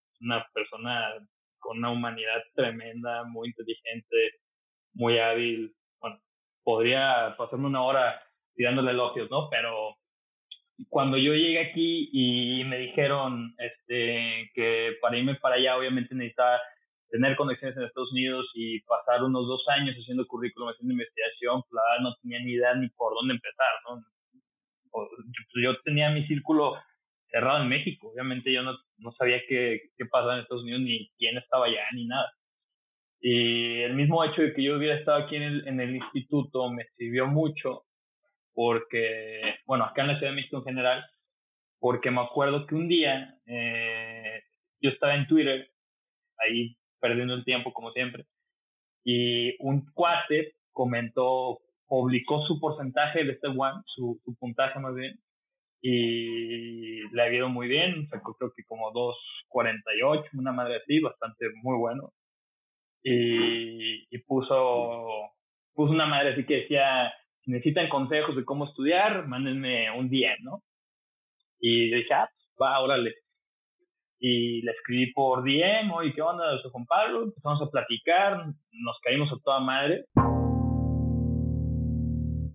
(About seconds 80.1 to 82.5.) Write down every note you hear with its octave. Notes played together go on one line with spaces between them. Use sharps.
D#2 A#2 C4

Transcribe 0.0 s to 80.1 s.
Una persona con una humanidad tremenda, muy inteligente, muy hábil. Bueno, podría pasarme una hora tirándole elogios, ¿no? Pero cuando yo llegué aquí y me dijeron este, que para irme para allá obviamente necesitaba tener conexiones en Estados Unidos y pasar unos dos años haciendo currículum, haciendo investigación, pues, la no tenía ni idea ni por dónde empezar, ¿no? yo tenía mi círculo cerrado en México, obviamente yo no, no sabía qué, qué pasaba en Estados Unidos, ni quién estaba allá, ni nada. Y el mismo hecho de que yo hubiera estado aquí en el, en el instituto me sirvió mucho porque, bueno, acá en la Ciudad de México en general, porque me acuerdo que un día eh, yo estaba en Twitter, ahí perdiendo el tiempo como siempre, y un cuate comentó, publicó su porcentaje de este one, su, su puntaje más bien, y le ha ido muy bien, sacó creo que como 2.48, una madre así, bastante muy bueno. Y, puso, puso una madre así que decía, si necesitan consejos de cómo estudiar, mándenme un día, ¿no? Y dije, ah, pues, va, órale. Y le escribí por DM, oye, ¿qué onda, soy Juan Pablo? Empezamos a platicar, nos caímos a toda madre.